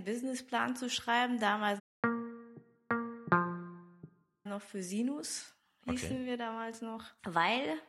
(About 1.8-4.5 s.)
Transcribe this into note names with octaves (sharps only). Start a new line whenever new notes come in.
A#3
A#3
F3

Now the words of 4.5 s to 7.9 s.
noch für Sinus hießen okay. wir damals noch, weil